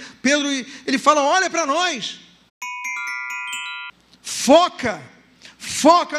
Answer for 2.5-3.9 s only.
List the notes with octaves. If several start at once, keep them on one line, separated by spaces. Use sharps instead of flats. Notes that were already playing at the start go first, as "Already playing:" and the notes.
B5 C#7 D#7
C7 D7
D6 F6
B6 C#7
B5 C#7 D#7
G7
E7 F#7
D6 F6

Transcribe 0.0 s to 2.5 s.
Pedro ele fala: Olha para nós.